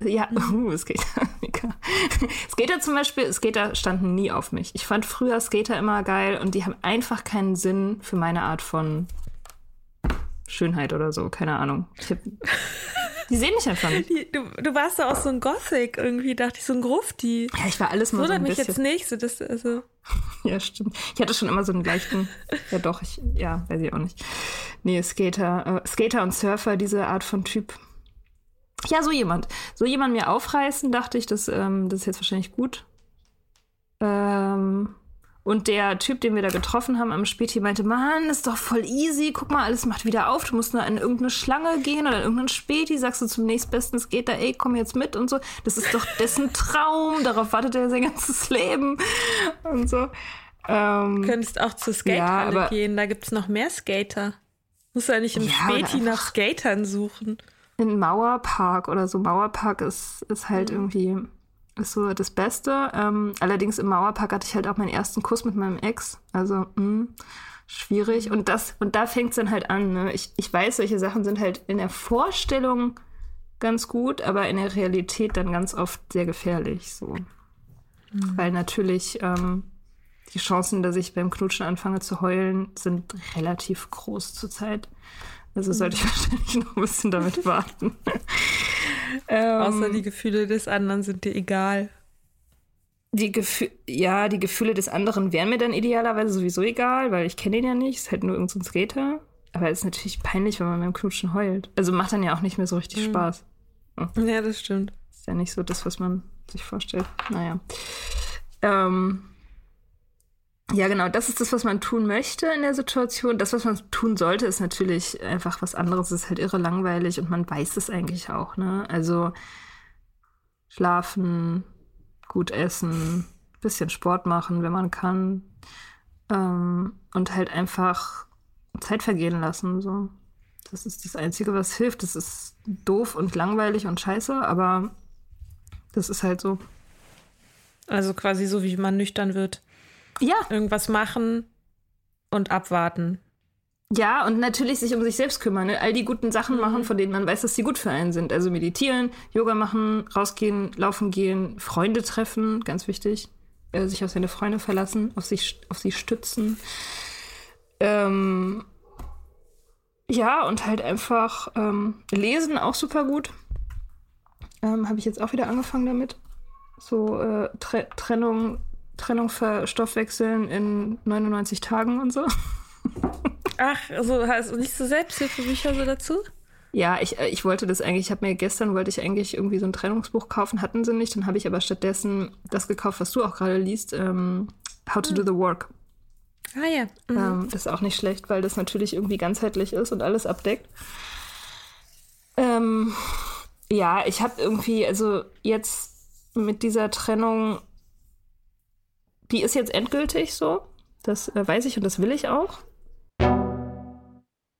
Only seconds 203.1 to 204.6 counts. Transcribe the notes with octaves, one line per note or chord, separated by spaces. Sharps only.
D#2 B2 G3 B3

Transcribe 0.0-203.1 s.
Ja, uh, Skater. Skater zum Beispiel, Skater standen nie auf mich. Ich fand früher Skater immer geil und die haben einfach keinen Sinn für meine Art von Schönheit oder so. Keine Ahnung. Hab, die sehen mich einfach nicht. Die, du, du warst doch auch so ein Gothic irgendwie, dachte ich, so ein Grufti. Ja, ich war alles mal so Wundert ein mich bisschen. jetzt nicht, so das, also. Ja, stimmt. Ich hatte schon immer so einen leichten, ja doch, ich, ja, weiß ich auch nicht. Nee, Skater, äh, Skater und Surfer, diese Art von Typ. Ja, so jemand. So jemand mir aufreißen, dachte ich, das, ähm, das ist jetzt wahrscheinlich gut. Ähm, und der Typ, den wir da getroffen haben am Späti, meinte, Mann, ist doch voll easy. Guck mal, alles macht wieder auf. Du musst nur in irgendeine Schlange gehen oder in irgendeinen Späti. Sagst du zum nächstbesten Skater, ey, komm jetzt mit und so. Das ist doch dessen Traum. Darauf wartet er sein ganzes Leben. Und so. Ähm, Du könntest auch zur Skatehalle aber- gehen, da gibt's noch mehr Skater. Musst du ja nicht im Ja, Späti nach Skatern suchen. in Mauerpark oder so. Mauerpark ist, ist halt irgendwie ist so das Beste. Ähm, allerdings im Mauerpark hatte ich halt auch meinen ersten Kuss mit meinem Ex. Also mh, schwierig. Und das und da fängt's dann halt an. Ne? Ich, ich weiß, solche Sachen sind halt in der Vorstellung ganz gut, aber in der Realität dann ganz oft sehr gefährlich. So, weil natürlich ähm, die Chancen, dass ich beim Knutschen anfange zu heulen, sind relativ groß zurzeit. Also sollte ich wahrscheinlich noch ein bisschen damit warten. ähm, Außer die Gefühle des anderen sind dir egal. die Gefühle, ja, die Gefühle des anderen wären mir dann idealerweise sowieso egal, weil ich kenne ihn ja nicht, ist halt nur irgendein so ein Skater. Aber es ist natürlich peinlich, wenn man beim Knutschen heult. Also macht dann ja auch nicht mehr so richtig Spaß. Ja, das stimmt. Ist ja nicht so das, was man sich vorstellt. Naja. Ähm, ja, genau, das ist das, was man tun möchte in der Situation. Das, was man tun sollte, ist natürlich einfach was anderes. Es ist halt irre langweilig und man weiß es eigentlich auch, ne? Also schlafen, gut essen, bisschen Sport machen, wenn man kann. Ähm, und halt einfach Zeit vergehen lassen, so. Das ist das Einzige, was hilft. Das ist doof und langweilig und scheiße, aber das ist halt so. Also quasi so, wie man nüchtern wird. Ja, Irgendwas machen und abwarten. ja, und natürlich sich um sich selbst kümmern. Ne? All die guten Sachen machen, von denen man weiß, dass sie gut für einen sind. Also meditieren, Yoga machen, rausgehen, laufen gehen, Freunde treffen, ganz wichtig. Äh, sich auf seine Freunde verlassen, auf sich, auf sie stützen. Ähm, ja, und halt einfach ähm, lesen, auch super gut. Ähm, Habe ich jetzt auch wieder angefangen damit. So äh, Tre Trennung, Trennung verstoffwechseln in 99 Tagen und so. Ach, also hast du nicht so Selbsthilfebücher so dazu? Ja, ich, äh, ich wollte das eigentlich, ich habe mir gestern, wollte ich eigentlich irgendwie so ein Trennungsbuch kaufen, hatten sie nicht. Dann habe ich aber stattdessen das gekauft, was du auch gerade liest, ähm, How to do the work. Ah ja. Mhm. Ähm, das ist auch nicht schlecht, weil das natürlich irgendwie ganzheitlich ist und alles abdeckt. Ähm, ja, ich habe irgendwie, also jetzt mit dieser Trennung, die ist jetzt endgültig so. Das äh, weiß ich und das will ich auch.